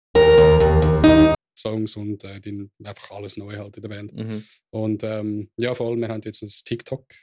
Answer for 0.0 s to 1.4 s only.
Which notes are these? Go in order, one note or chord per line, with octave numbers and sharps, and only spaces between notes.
D#2 A#4
D#2
D#2
D#2
D#4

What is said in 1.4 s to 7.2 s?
Songs und äh, die, einfach alles neu halt in der Band. Mhm. Und ähm, ja, voll, wir haben jetzt ein TikTok.